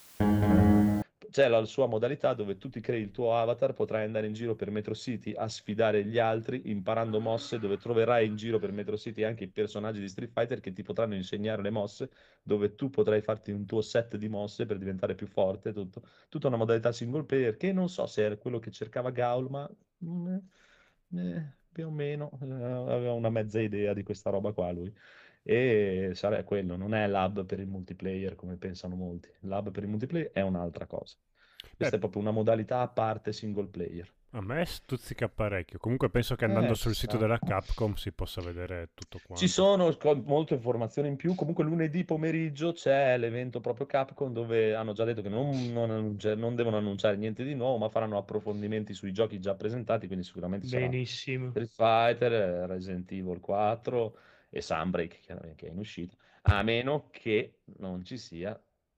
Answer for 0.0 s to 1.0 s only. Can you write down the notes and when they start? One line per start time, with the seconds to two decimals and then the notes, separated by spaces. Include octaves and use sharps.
0.20 G#2
0.42 G#2
0.50 F#2
0.58 G#2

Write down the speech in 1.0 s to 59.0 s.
C'è la sua modalità dove tu ti crei il tuo avatar, potrai andare in giro per Metro City a sfidare gli altri, imparando mosse, dove troverai in giro per Metro City anche i personaggi di Street Fighter che ti potranno insegnare le mosse, dove tu potrai farti un tuo set di mosse per diventare più forte, tutto. Tutta una modalità single player che non so se era quello che cercava Gaul, ma mm, eh, più o meno eh, aveva una mezza idea di questa roba qua lui. E sarà quello, non è l'hub per il multiplayer come pensano molti. L'hub per il multiplayer è un'altra cosa. Questa Beh. è proprio una modalità a parte single player. A me stuzzica parecchio. Comunque penso che andando Eh, sul sito sta. della Capcom si possa vedere tutto quanto. Ci sono molte informazioni in più. Comunque lunedì pomeriggio c'è l'evento proprio Capcom dove hanno già detto che non, non non devono annunciare niente di nuovo, ma faranno approfondimenti sui giochi già presentati, quindi sicuramente Benissimo. Street Fighter, eh, Resident Evil 4 e Sunbreak chiaramente, che è in uscita, a meno che non ci sia